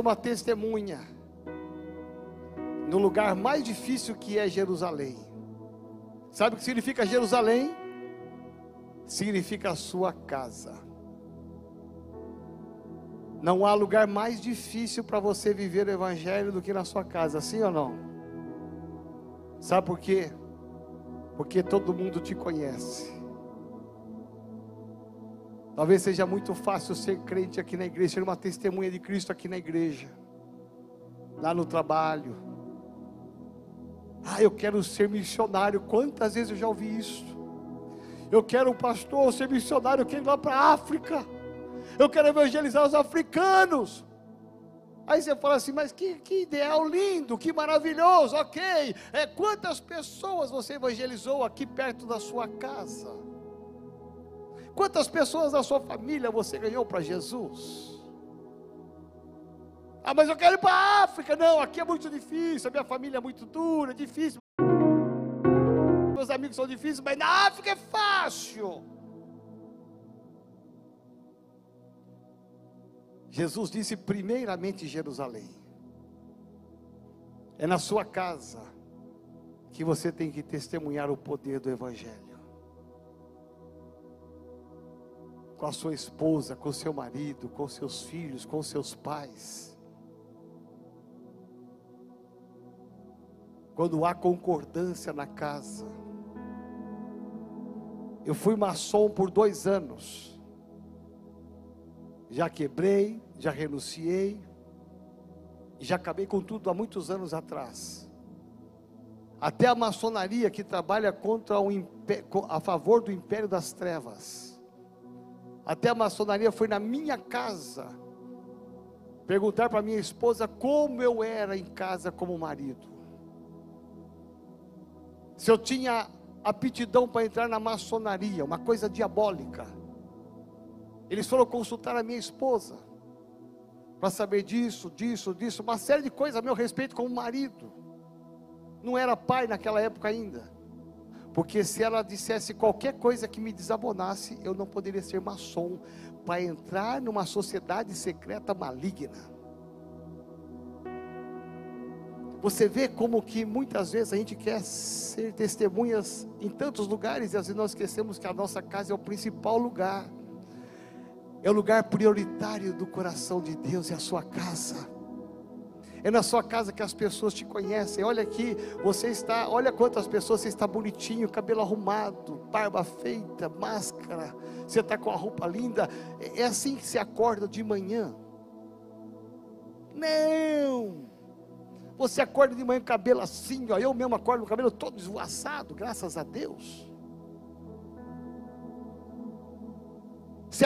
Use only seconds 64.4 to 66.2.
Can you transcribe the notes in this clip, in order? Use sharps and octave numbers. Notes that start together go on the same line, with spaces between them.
C3 D#3 A#3 F#4
F4
D#4
F2 C3 F3 C4 F#4
G#4
A#4
D#4
F4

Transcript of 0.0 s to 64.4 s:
uma testemunha no lugar mais difícil que é Jerusalém. Sabe o que significa Jerusalém? Significa a sua casa. Não há lugar mais difícil para você viver o Evangelho do que na sua casa, sim ou não? Sabe por quê? Porque todo mundo te conhece. Talvez seja muito fácil ser crente aqui na igreja, ser uma testemunha de Cristo aqui na igreja, lá no trabalho. Ah, eu quero ser missionário. Quantas vezes eu já ouvi isso? Eu quero um pastor, ser missionário, eu quero ir lá para a África. Eu quero evangelizar os africanos. Aí você fala assim, mas que, que ideal lindo, que maravilhoso, ok. É, quantas pessoas você evangelizou aqui perto da sua casa? Quantas pessoas da sua família você ganhou para Jesus? Ah, mas eu quero ir para a África. Não, aqui é muito difícil. A minha família é muito dura, é difícil.